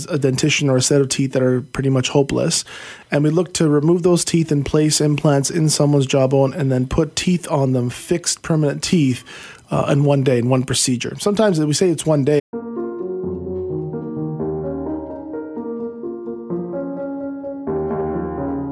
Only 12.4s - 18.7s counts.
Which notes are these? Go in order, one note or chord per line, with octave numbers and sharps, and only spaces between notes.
A#3
F4
F#3
F2
F#3
D#3
A#3
D#3
D#2
C#4
D#4
D#4
A#4
A#3
A#3
F4
A#3
F3
C#4
C#4
C#4
C#4
D#2
D#2
F3
C#3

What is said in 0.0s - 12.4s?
a, a, dentition or a set of teeth that are pretty much hopeless, and we look to remove those teeth and place implants in someone's jawbone and then put teeth on them, fixed permanent teeth, uh, in one day in one procedure. Sometimes we say it's one day.